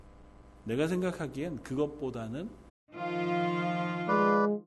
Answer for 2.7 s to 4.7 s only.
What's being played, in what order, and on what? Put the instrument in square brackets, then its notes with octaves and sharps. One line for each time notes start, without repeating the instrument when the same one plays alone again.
[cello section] D#3 F3 F4
[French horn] G#3 [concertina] B4 D5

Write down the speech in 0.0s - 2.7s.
내가 생각하기엔 그것보다는